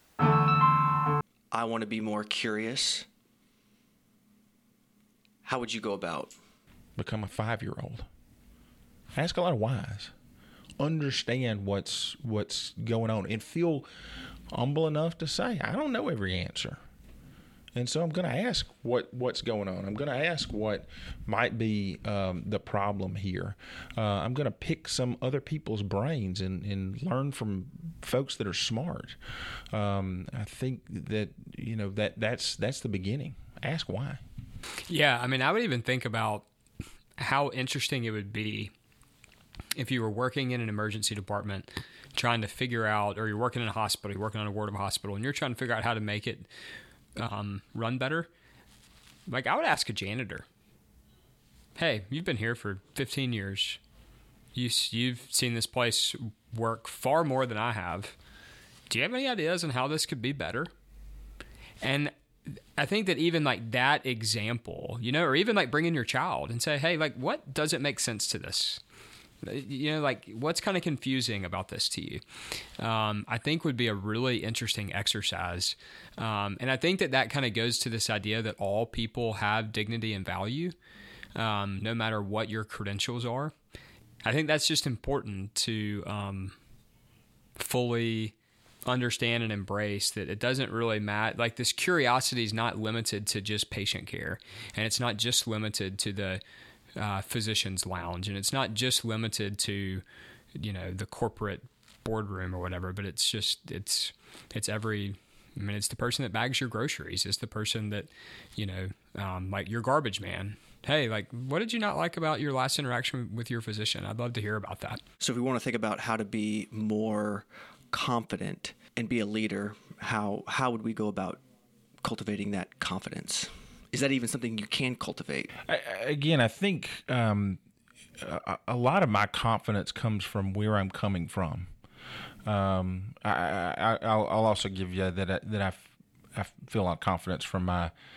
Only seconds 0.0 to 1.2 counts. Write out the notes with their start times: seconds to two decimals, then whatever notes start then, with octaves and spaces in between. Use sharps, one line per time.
0.19 E2 D3 A3 E6
0.32 E6
0.48 E6
0.61 C6
1.06 D3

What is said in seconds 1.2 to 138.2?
I want to be more curious. How would you go about? Become a five year old. Ask a lot of whys. Understand what's what's going on and feel humble enough to say, I don't know every answer. And so I'm going to ask what what's going on. I'm going to ask what might be um, the problem here. Uh, I'm going to pick some other people's brains and, and learn from folks that are smart. Um, I think that you know that that's that's the beginning. Ask why. Yeah, I mean, I would even think about how interesting it would be if you were working in an emergency department trying to figure out, or you're working in a hospital, you're working on a ward of a hospital, and you're trying to figure out how to make it um, run better, like I would ask a janitor, "Hey, you've been here for 15 years. You you've seen this place work far more than I have. Do you have any ideas on how this could be better?" And I think that even like that example, you know, or even like bringing your child and say, "Hey, like what doesn't make sense to this?" You know, like what's kind of confusing about this to you? Um, I think would be a really interesting exercise. Um, and I think that that kind of goes to this idea that all people have dignity and value, um, no matter what your credentials are. I think that's just important to um, fully understand and embrace that it doesn't really matter. Like this curiosity is not limited to just patient care, and it's not just limited to the uh, physician's lounge, and it's not just limited to you know the corporate boardroom or whatever, but it's just it's it's every. I mean, it's the person that bags your groceries. It's the person that, you know, um, like your garbage man. Hey, like, what did you not like about your last interaction with your physician? I'd love to hear about that. So, if we want to think about how to be more confident and be a leader, how how would we go about cultivating that confidence? Is that even something you can cultivate? I, again, I think um, a, a, lot of my confidence comes from where I'm coming from. Um, I, will also give you that I, that I, I feel a lot of confidence from my